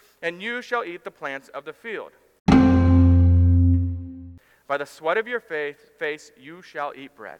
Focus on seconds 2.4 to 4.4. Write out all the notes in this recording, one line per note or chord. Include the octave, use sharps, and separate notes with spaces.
F2 C4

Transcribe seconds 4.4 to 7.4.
By the sweat of your face you shall eat bread.